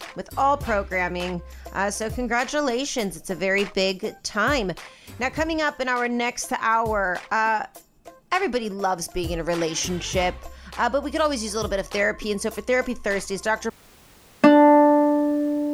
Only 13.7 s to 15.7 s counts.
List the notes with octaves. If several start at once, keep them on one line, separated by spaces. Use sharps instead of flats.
D4